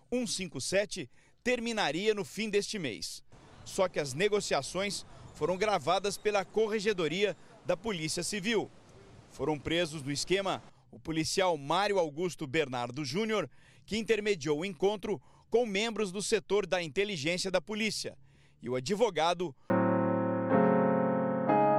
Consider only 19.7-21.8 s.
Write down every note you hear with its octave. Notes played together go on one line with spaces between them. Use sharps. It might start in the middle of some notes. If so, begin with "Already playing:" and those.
Already playing: A2 F#3 C4
C#3 F#3 A3 C4
C#3 G#3 D#4 G#4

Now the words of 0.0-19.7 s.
157 terminaria no fim deste mês. Só que as negociações foram gravadas pela Corregedoria da Polícia Civil. Foram presos no esquema o policial Mário Augusto Bernardo Júnior, que intermediou o encontro com membros do setor da inteligência da polícia, e o advogado